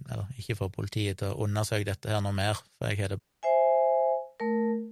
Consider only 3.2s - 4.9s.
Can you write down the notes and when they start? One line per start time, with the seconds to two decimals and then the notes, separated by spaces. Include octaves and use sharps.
3.43 C5 E5 G#5
4.40 A3 A#4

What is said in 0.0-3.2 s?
eller, ikke for politiet til å undersøke dette her noe mer, for jeg har det